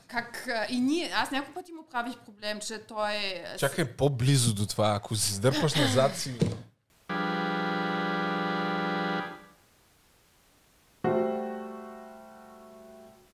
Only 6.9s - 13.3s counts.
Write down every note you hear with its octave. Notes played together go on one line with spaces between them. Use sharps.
F3 G3 D4 G#4 B4
G3 A3 F#4 C5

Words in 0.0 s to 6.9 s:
Как, а, и ние, аз няколко пъти му правих проблем, че той... е- Чакай по-близо до това. Ако се издърпаш назад си...